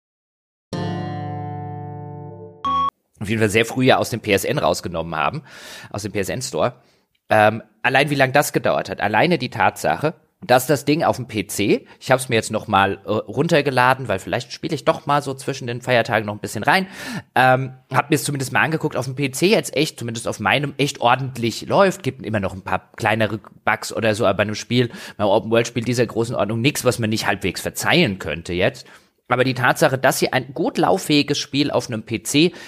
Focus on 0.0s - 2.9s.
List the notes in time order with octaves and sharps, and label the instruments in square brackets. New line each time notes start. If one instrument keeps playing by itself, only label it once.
[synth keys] G#2 F3 [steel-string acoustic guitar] D3
[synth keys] E2 C4 [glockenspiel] C#6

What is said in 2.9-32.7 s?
auf jeden Fall sehr früh ja aus dem PSN rausgenommen haben, aus dem PSN Store. Ähm, allein wie lange das gedauert hat, alleine die Tatsache, dass das Ding auf dem PC, ich habe es mir jetzt noch mal äh, runtergeladen, weil vielleicht spiele ich doch mal so zwischen den Feiertagen noch ein bisschen rein, ähm, habe mir es zumindest mal angeguckt, auf dem PC jetzt echt, zumindest auf meinem, echt ordentlich läuft, gibt immer noch ein paar kleinere Bugs oder so, aber bei einem Spiel, beim Open-World-Spiel dieser großen Ordnung, nichts, was man nicht halbwegs verzeihen könnte jetzt. Aber die Tatsache, dass sie ein gut lauffähiges Spiel auf einem PC